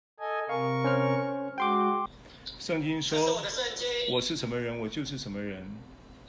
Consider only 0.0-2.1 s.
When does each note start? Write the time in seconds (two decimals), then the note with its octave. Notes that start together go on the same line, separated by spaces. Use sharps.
0.20 A4 D#5 G#5
0.49 C3 A#4 F5 C#6
0.84 C#4 C5 F6
1.58 G#3 F#4 G5 C6 D6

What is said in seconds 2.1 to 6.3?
圣经说，我是什么人，我就是什么人。